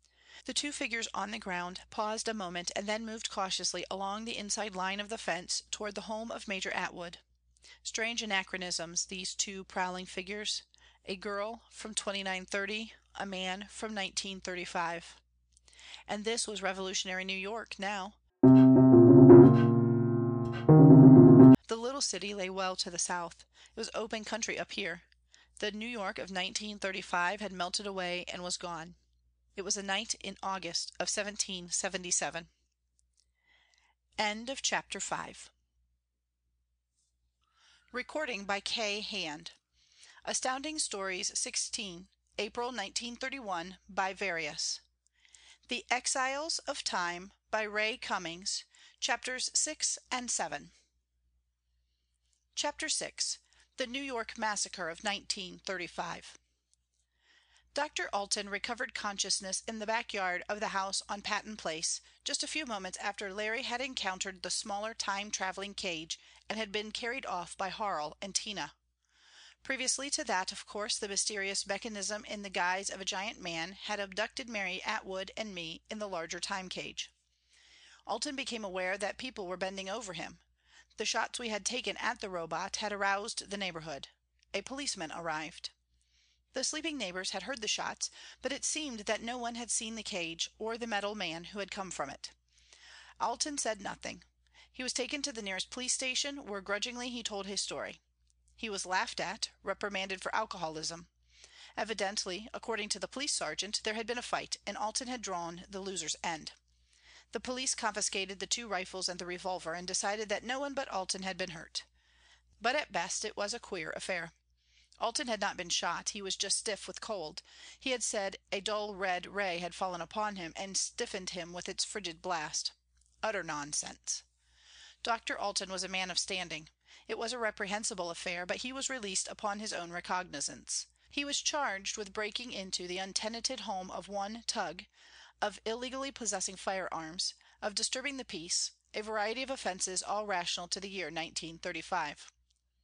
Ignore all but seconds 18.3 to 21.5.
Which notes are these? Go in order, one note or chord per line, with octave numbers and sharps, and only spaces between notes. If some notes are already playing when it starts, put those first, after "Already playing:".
C3
C3
A#2
C#3
C3
A#2 C#3
A#2
D#3
C#3
C3
C3
A#2
A#2
C3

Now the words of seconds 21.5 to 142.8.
The little city lay well to the south. It was open country up here. The New York of 1935 had melted away and was gone. It was a night in August of 1777. End of chapter 5 Recording by K. Hand. Astounding Stories 16, April 1931 by Various. The Exiles of Time by Ray Cummings Chapters 6 and 7. Chapter 6 The New York Massacre of 1935. Dr. Alten recovered consciousness in the back yard of the house on Patton Place just a few moments after Larry had encountered the smaller time traveling cage and had been carried off by Harl and Tina. Previously to that, of course, the mysterious mechanism in the guise of a giant man had abducted Mary Atwood and me in the larger time cage. Alten became aware that people were bending over him. The shots we had taken at the Robot had aroused the neighborhood. A policeman arrived. The sleeping neighbors had heard the shots, but it seemed that no one had seen the cage or the metal man who had come from it. Alten said nothing. He was taken to the nearest police station, where grudgingly he told his story. He was laughed at, reprimanded for alcoholism. Evidently, according to the police sergeant, there had been a fight and Alten had drawn the loser's end. The police confiscated the two rifles and the revolver and decided that no one but Alten had been hurt. But at best it was a queer affair. Alten had not been shot, he was just stiff with cold; he had said a dull red ray had fallen upon him and stiffened him with its frigid blast. Utter nonsense. Dr. Alten was a man of standing. It was a reprehensible affair, but he was released upon his own recognizance. He was charged with breaking into the untenanted home of one Tugh, of illegally possessing firearms, of disturbing the peace, a variety of offences all rational to the year 1935.